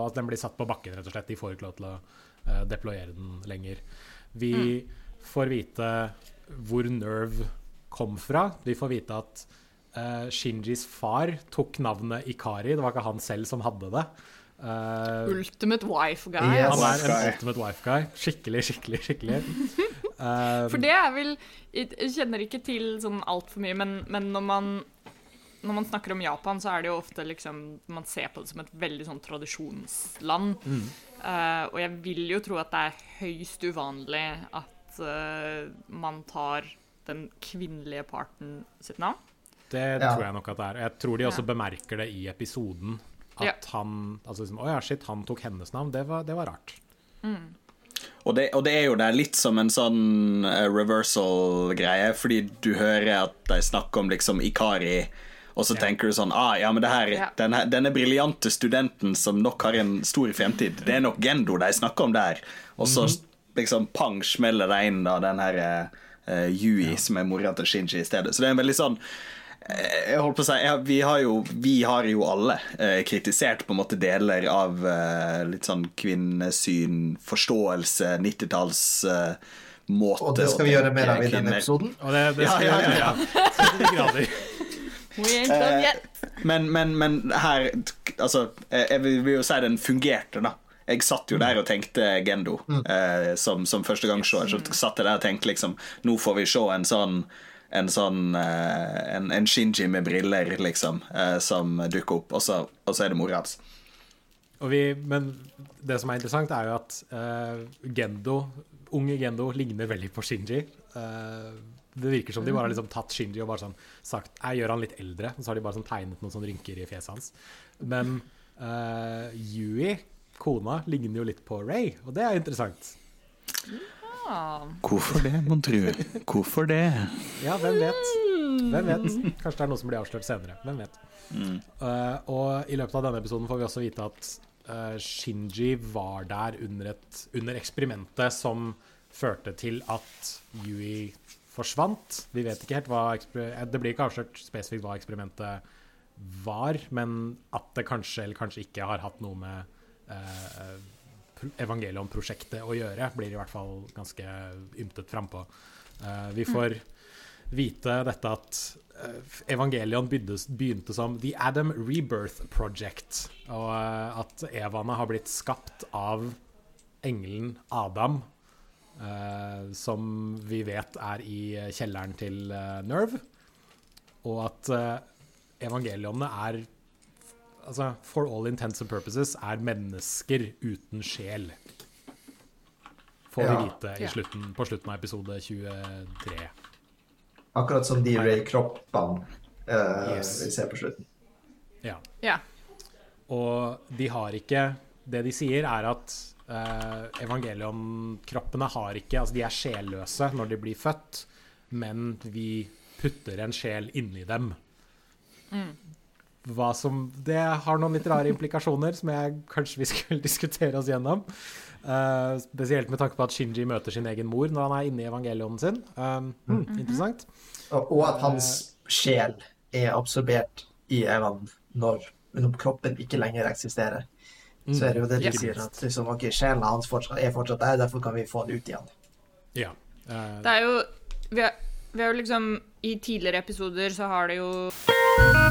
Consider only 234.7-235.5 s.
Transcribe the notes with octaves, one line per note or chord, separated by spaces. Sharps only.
A#4 C5 A#5
C6
A1 C3 F#6
D#4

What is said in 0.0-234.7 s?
den blir satt på bakken, rett og slett. De får ikke lov til å eh, deployere den lenger. Vi får vite hvor Nerve kom fra. Vi får vite at uh, Shinjis far tok navnet Ikari. Det var ikke han selv som hadde det. Uh, Ultimate wife guy. Yes. han er en ultimate wife guy. Skikkelig, skikkelig, skikkelig. Uh, For det er vel Jeg kjenner ikke til sånn altfor mye, men, men når man når man snakker om Japan, så er det jo ofte liksom Man ser på det som et veldig sånn tradisjonsland. Eh, og jeg vil jo tro at det er høyst uvanlig at eh, man tar den kvinnelige parten sitt navn. Det Ja. tror jeg nok at det er. Jeg tror de også Ja. bemerker det i episoden. At Ja. han altså liksom, Å ja, shit, han tok hennes navn. Det var, det var rart. Og det, og det er jo der litt som en sånn eh, reversal-greie, fordi du hører at de snakker om liksom Ikari, og så Ja. tenker du sånn ah, ja, men det her, Ja. denne, denne briljante studenten som nok har en stor fremtid, det er nok Gendo de snakker om der. Og så liksom pang smeller det inn da den her uh, Yui, som er mora til Shinji i stedet. Så det er en veldig sånn eh, jeg holdt på å si, ja, vi, har jo, vi har jo alle eh, kritisert på en måte deler av eh, litt sånn kvinnesyn, forståelse, 90-talls eh, måte Og det skal vi gjøre mer av i denne episoden. Og det, det Ja, skal ja, ja, ja, ja. We ain't done yet. Men, men, men her Altså, jeg vil jo si den fungerte, da. Jeg satt jo der og tenkte Gendo eh, som, som førstegangsseer. Så satt jeg der og tenkte liksom Nå får vi se en sånn en sånn eh, en, en Shinji med briller, liksom, eh, som dukker opp, og så, og så er det mora hans. Og vi, men det som er interessant, er jo at eh, Gendo, unge Gendo ligner veldig på Shinji. Eh, det virker som de bare har liksom tatt Shinji og bare sånn sagt Jeg gjør han litt eldre. Og så har de bare sånn tegnet noen sånne rynker i fjeset hans. Men eh, Yui, kona, ligner jo litt på Ray, og det er interessant. Ja. Hvorfor det, mon tru? Hvorfor det? Ja, hvem vet? Hvem vet? Kanskje det er noe som blir avslørt senere. Hvem vet? Eh, og i løpet av denne episoden får vi også vite at uh, Shinji var der under, et, under eksperimentet som førte til at Yui forsvant. Vi vet ikke helt hva eh, Det blir ikke avslørt spesifikt hva eksperimentet var, men at det kanskje eller kanskje ikke har hatt noe med eh, pro- Evangelion-prosjektet å gjøre, blir i hvert fall ganske ymtet frampå. Uh, vi får vite dette at eh, Evangelion begynte, som The Adam Rebirth Project, og eh, at Evaene har blitt skapt av engelen Adam, eh, som vi vet er i kjelleren til eh, Nerve, og at evangelionene er altså, for all intents and purposes er mennesker uten sjel. Får vi vite i Ja. slutten, på slutten av episode 23. Akkurat som de Ray-kroppene uh, Yes. vi ser på slutten. Ja. ja. Og de har ikke Det de sier, er at uh, evangelion-kroppene har ikke Altså, de er sjelløse når de blir født, men vi putter en sjel inni dem. Hva som Det har noen litt rare implikasjoner som jeg kanskje vi skulle diskutere oss gjennom. Uh, spesielt med tanke på at Shinji møter sin egen mor når han er inne i evangelionen sin. Um, mm. Interessant. Og, og at hans sjel er absorbert i Evan når, når kroppen ikke lenger eksisterer. Så er det jo det de yes. sier, at liksom, ok, sjelen hans fortsatt, er fortsatt der, derfor kan vi få den ut igjen. Ja. Uh, Det er jo vi har, vi har jo liksom I tidligere episoder så har det jo